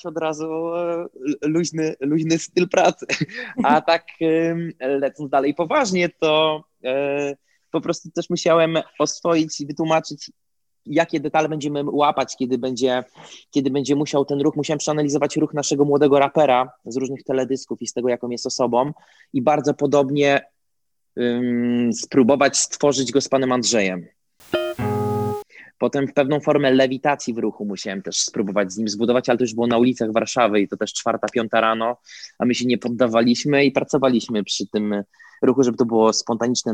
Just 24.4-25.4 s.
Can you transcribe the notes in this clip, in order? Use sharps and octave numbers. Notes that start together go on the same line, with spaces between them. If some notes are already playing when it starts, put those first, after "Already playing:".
F4 D#5
G#2 B2 G#4